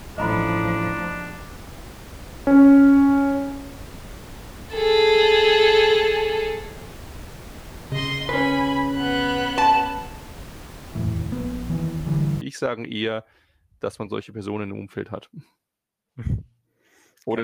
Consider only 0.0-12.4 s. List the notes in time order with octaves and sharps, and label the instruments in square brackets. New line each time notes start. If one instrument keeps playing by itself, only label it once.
[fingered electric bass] A1 A2 [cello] F3 [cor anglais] D4 [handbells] D#5 A#5 B5
[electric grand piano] C#4
[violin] G#4 A4
[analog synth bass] C#3 [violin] D#5 C6
[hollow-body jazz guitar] C#4 B4 [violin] G#5 B5
[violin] B3 F#6
[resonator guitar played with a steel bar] A5
[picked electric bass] F1 D#2 A2 E3
A#1 B3
D#2 E3 B3
G1 D3 E3 G3